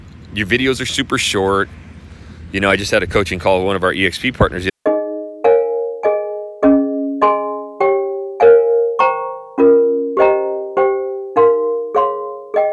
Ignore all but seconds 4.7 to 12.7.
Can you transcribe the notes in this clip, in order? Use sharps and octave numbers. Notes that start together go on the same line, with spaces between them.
D#4 G#4 D#5
A#4 C#5 F5 G#5
G#4 D#5 G#5
C#4 G#4 D#5
G#4 D#5 G#5 C6
G4 C#5 G5
A#4 C#5 F5 G#5
C5 G5 A#5 C#6
C#4 F4 A#4
G4 C5 D#5 G5 A#5
G4 C5 G5
D#4 A#4 F5 C6
G#4 C#5 F5 C6
G#4 D#5 G5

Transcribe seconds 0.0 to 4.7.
your videos are super short. You know, I just had a coaching call with one of our EXP partners the